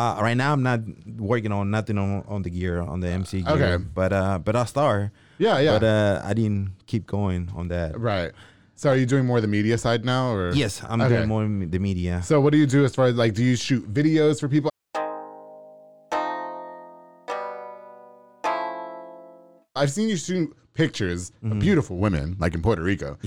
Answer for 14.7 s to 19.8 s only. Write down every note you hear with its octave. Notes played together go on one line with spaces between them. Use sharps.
D#3 G#3 C4
F3 A3 C4 D#4
B2 G3 B3
F3 A3 C#4 E4